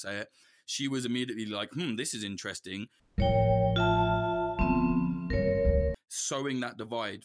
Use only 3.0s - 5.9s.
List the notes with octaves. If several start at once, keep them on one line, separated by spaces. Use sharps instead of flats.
A1 F3 A#4 C#5 G5
F4 E5 A5
D3 F3 B3 C4
G1 G2 A#4 C#5
D2 D3